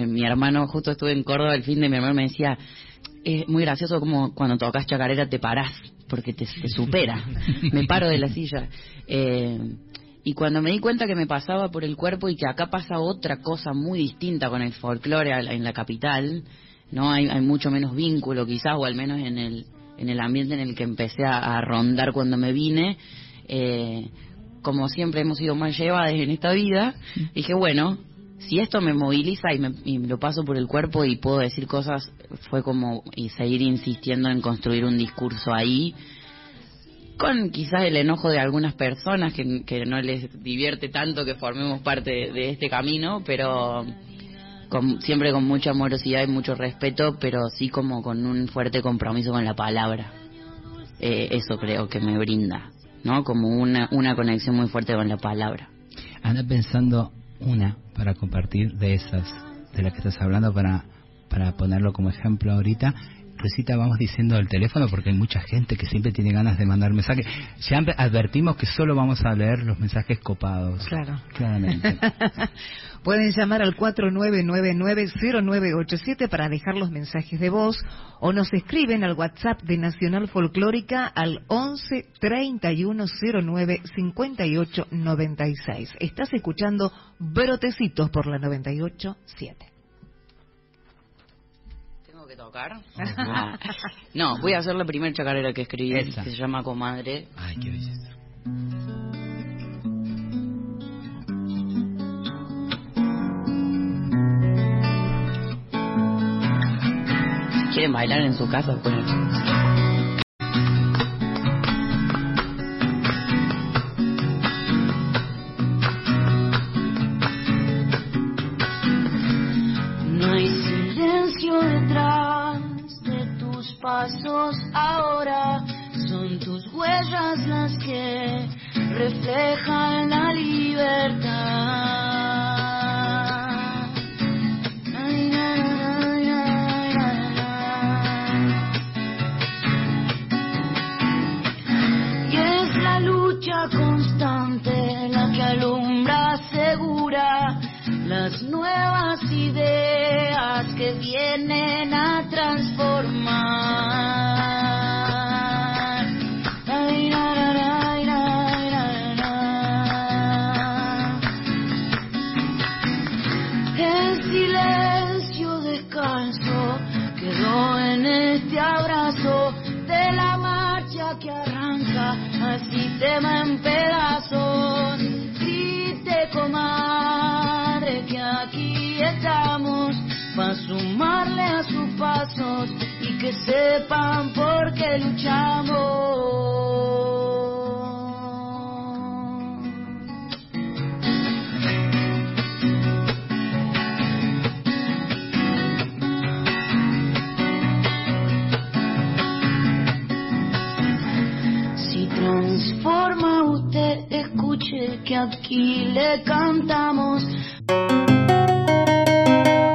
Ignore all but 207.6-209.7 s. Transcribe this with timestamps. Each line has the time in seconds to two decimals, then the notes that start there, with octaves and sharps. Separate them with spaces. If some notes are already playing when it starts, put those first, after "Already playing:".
Already playing: A2
207.69 F#3
207.89 C4
208.08 G#2 C3 C4
208.28 F#4
208.48 F#4
208.67 D#4
208.87 D#4
209.06 D#4
209.26 C4
209.45 D#4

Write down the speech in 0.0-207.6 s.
Eh, Mi hermano, justo estuve en Córdoba el fin de mi hermano me decía, es muy gracioso como cuando tocas chacarera te parás, porque te, te supera. me paro de la silla. Eh, y cuando me di cuenta que me pasaba por el cuerpo y que acá pasa otra cosa muy distinta con el folclore en la capital, no hay, hay mucho menos vínculo quizás, o al menos en el, en el ambiente en el que empecé a, a rondar cuando me vine, eh, como siempre hemos sido más llevadas en esta vida, dije, bueno, si esto me moviliza y me, y lo paso por el cuerpo y puedo decir cosas, fue como y seguir insistiendo en construir un discurso ahí, con quizás el enojo de algunas personas que, que no les divierte tanto que formemos parte de, de este camino, pero con, siempre con mucha amorosidad y mucho respeto, pero sí como con un fuerte compromiso con la palabra. Eh, eso creo que me brinda, ¿no? Como una, una conexión muy fuerte con la palabra. Anda pensando una para compartir de esas, de las que estás hablando, para, para ponerlo como ejemplo ahorita. Vamos diciendo el teléfono porque hay mucha gente que siempre tiene ganas de mandar mensajes. Ya advertimos que solo vamos a leer los mensajes copados. Claro. Claramente. Pueden llamar al 4999-0987 para dejar los mensajes de voz o nos escriben al WhatsApp de Nacional Folclórica al 11 3109 58 96. Estás escuchando Brotecitos por la 987. No, voy a hacer la primera chacarera que escribí, Esa. que se llama Comadre. Ay, qué belleza. ¿Quieren bailar en su casa? Pues, ahora, son tus huellas las que reflejan la libertad. Y es la lucha constante la que alumbra segura las nuevas ideas que vienen a transformar. Ay, na, na, na. El silencio descalzo quedó en este abrazo de la marcha que arranca al sistema en pedazos. Para sumarle a sus pasos y que sepan por porque luchamos. transforma usted, escuche que aquí le cantamos